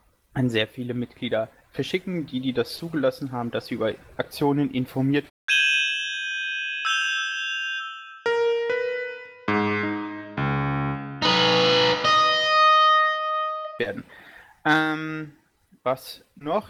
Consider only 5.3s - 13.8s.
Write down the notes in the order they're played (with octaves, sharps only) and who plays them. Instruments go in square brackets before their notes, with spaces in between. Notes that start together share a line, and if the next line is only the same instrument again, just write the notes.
[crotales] G6 G#6 D#7 E7 F#7 G7
E6 G6 F7 G7
[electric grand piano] A#4
B4
G#2
D#4
C#2
[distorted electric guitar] D#4 B4
D#5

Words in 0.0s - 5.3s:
an sehr viele Mitglieder verschicken, die, die das zugelassen haben, dass sie über Aktionen informiert